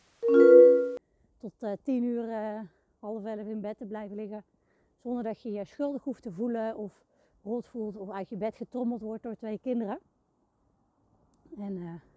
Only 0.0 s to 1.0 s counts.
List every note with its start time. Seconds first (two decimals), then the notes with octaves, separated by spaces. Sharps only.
0.23 A#4
0.28 C#4
0.34 F4
0.40 B4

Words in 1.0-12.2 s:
tot tien uur, half elf in bed te blijven liggen. Zonder dat je je schuldig hoeft te voelen of rot voelt of uit je bed getrommeld wordt door twee kinderen. En